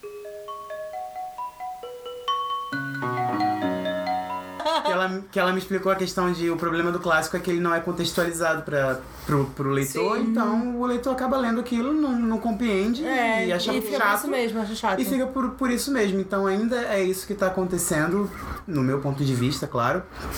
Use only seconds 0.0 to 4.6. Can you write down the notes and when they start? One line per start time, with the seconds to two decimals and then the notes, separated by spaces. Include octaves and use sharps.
0.03 G#4
0.25 D#5
0.48 C#6
0.70 D#5
0.93 F#5
1.16 F#5
1.38 B5
1.60 F#5
1.83 B4
2.06 B4
2.28 C#6
2.50 C#6
2.72 C#3 F#6
2.95 F#6
3.02 B2
3.17 F#5
3.28 B2
3.32 G#2
3.40 F#5
3.62 F#2 D#5
3.85 D#5
4.07 F#5
4.30 B5